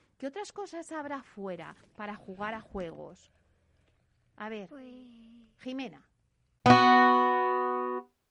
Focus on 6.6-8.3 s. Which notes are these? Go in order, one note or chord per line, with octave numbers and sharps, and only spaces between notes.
B3 F#4